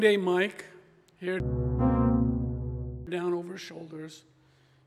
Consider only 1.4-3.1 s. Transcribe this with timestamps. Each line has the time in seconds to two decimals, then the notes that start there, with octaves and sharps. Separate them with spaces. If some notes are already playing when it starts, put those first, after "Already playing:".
Already playing: C#2 B2
1.80 A#3 C4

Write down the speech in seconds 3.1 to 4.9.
down over his shoulders,